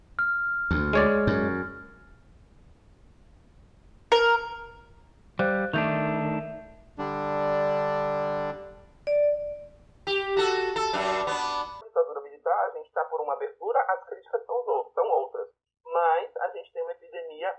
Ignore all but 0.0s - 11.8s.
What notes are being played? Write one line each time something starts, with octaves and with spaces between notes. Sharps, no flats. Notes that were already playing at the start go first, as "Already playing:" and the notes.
F6
D2
G#3 C#5 D5
F#2
A#4
G3 C5 F5 F#6
D#3 A3 D4 E5 G6 F7
D3 G3 D4
D5
G4
F#4 A4
A4
F#2 D4
B3 D4